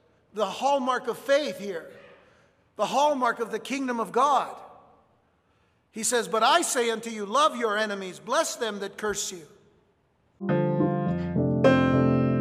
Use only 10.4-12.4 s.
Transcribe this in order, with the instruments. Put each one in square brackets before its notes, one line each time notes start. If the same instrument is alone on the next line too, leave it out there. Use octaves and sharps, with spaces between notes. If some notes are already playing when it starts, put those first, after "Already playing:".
Already playing: [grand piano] G3 F4
[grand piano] D3 [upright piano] F3
[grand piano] G3 F4
F2
C3 A3 D4
[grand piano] F2 [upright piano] C4
[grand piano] C3 A3 D4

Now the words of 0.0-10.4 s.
the hallmark of faith here, the hallmark of the kingdom of God. He says, But I say unto you, love your enemies, bless them that curse you,